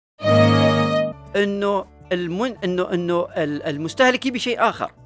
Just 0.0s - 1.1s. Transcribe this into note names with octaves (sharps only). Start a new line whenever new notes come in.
G#2 D#3 A#3 C#4 D#5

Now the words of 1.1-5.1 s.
إنه المن... انه إنه المستهلك يبي شيء آخر.